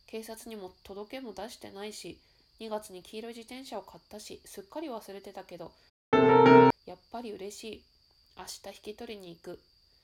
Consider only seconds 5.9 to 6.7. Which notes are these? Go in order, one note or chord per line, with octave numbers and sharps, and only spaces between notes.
C3 A4
A#4
C3 A#4